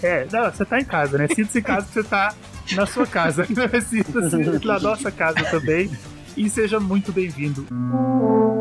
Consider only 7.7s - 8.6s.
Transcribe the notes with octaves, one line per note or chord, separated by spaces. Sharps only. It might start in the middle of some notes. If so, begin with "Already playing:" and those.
Already playing: B2
C4
A3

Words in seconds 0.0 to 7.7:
é. Não, você tá em casa, né? Sinta-se em casa que você tá na sua casa. Sinta-se na nossa casa também. E seja muito bem-vindo